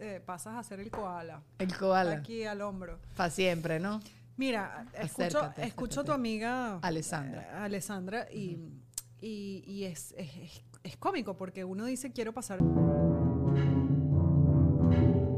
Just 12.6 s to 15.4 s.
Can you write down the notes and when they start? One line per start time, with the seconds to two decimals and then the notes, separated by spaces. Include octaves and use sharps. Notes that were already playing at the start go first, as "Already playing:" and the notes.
Already playing: E2 C#3
12.76 E2 A#2 D3
12.98 E2
13.09 A2 C#3
13.21 F1
13.44 A2 C#3 F3
13.66 F2
13.89 D3
14.11 F2 A2 D3
14.35 D3
14.45 E2 G2
14.56 F1
14.79 F1 E2 G2
15.02 F1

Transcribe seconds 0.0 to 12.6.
eh, pasas a ser el koala. El koala. Aquí al hombro. Para siempre, ¿no? Mira, escucho, Acércate, escucho a tu amiga Alessandra. eh, Alessandra y, y, y es, es, es- es cómico porque uno dice quiero pasar